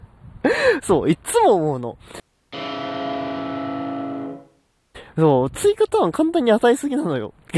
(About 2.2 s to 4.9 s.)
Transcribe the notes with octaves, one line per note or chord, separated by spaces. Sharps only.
C#3 E3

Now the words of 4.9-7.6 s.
そう、追加ターン簡単に与えすぎなのよ。